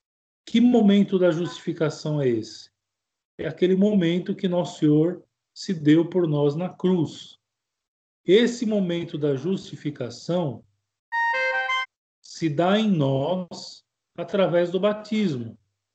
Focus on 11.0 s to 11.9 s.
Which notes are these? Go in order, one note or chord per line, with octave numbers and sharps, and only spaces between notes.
A#5
C5
G5
C6